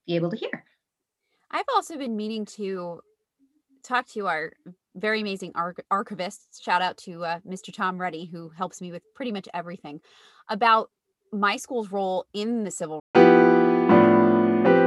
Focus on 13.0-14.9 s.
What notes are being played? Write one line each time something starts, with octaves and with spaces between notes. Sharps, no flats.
F3 B3 E4 G4 B4
A2 F3 B3 D4
F3 C4 G4 B4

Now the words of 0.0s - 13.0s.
be able to hear. I've also been meaning to talk to our very amazing arch- archivists. Shout out to uh, Mr. Tom Reddy, who helps me with pretty much everything about my school's role in the civil